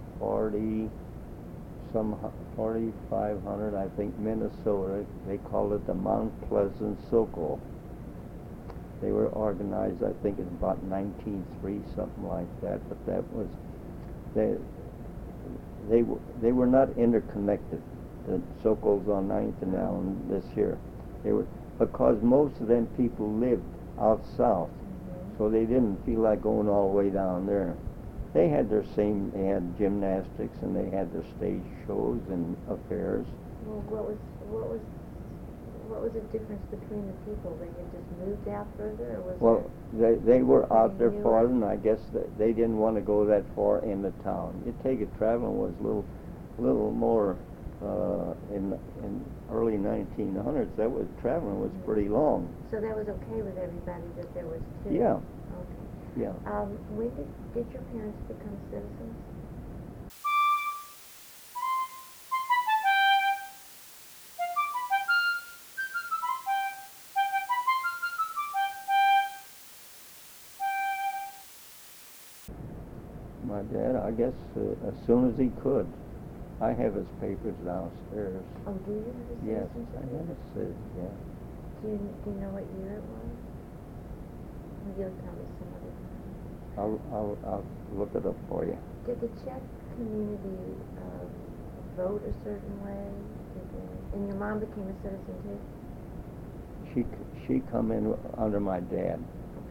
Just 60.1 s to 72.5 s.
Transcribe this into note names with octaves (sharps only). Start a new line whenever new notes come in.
D6
B5
C6
C6
B5
A5
G5
F5
D6
B5
G5
F6
G6
F6
E6
B5
C6
G5
G5
G5
B5
C6
F6
F6
E6
D6
G5
G5
G5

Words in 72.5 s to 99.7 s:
my dad, I guess, uh, as soon as he could. I have his papers downstairs. Oh, do you have a Yes? I have a cit- yeah. Do you do you know what year it was? Well, you'll tell me some other time. I'll I'll I'll look it up for you. Did the Czech community um, vote a certain way? Did they, and your mom became a citizen too? She c- she come in under my dad.